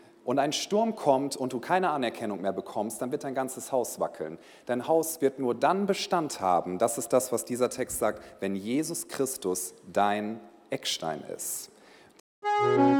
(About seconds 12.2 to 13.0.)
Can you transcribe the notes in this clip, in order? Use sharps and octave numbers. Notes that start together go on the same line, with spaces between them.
G#4
B2
C#4